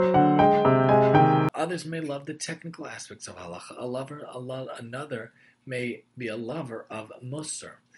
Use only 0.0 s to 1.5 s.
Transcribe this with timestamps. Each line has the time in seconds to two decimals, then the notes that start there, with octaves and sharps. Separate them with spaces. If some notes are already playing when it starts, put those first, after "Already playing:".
Already playing: F#3 C5
0.14 D3 F#5
0.39 G#3 G5
0.65 C3
0.89 G#3 G#5
1.14 D#3 G5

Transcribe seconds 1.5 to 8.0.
Others may love the technical aspects of halacha. A lover, a lo- another may be a lover of Musar.